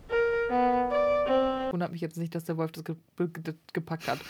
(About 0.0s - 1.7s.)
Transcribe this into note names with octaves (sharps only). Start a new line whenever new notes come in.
A#4
B3
D5
C4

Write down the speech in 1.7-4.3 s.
Wundert mich jetzt nicht, dass der Wolf das ge ge ge gepackt hat.